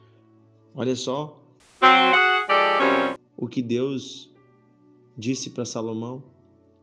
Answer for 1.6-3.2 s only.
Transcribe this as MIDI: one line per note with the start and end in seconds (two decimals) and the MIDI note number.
1.82 2.12 54
1.82 2.12 60
2.13 2.38 66
2.13 2.38 68
2.13 2.38 78
2.49 2.79 53
2.49 2.79 56
2.49 2.79 67
2.49 2.79 69
2.49 2.79 74
2.80 3.09 42
2.80 3.09 48
2.80 3.09 53
2.80 3.09 55
2.80 3.09 60
2.80 3.09 61